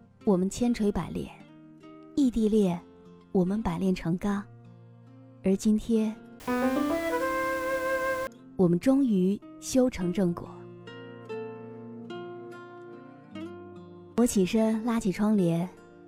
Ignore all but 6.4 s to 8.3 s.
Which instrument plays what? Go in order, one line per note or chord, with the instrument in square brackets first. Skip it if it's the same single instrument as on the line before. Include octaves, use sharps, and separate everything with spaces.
[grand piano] B3
C4
D4
[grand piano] E4 [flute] E5
[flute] B4
C5